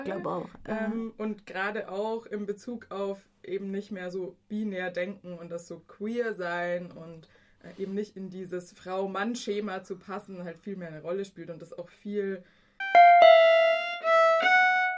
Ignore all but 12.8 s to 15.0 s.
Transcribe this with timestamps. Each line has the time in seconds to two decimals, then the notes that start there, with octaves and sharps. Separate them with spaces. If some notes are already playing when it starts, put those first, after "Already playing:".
Already playing: G5
12.95 F5
13.21 E5 F5
14.02 E5
14.42 F#5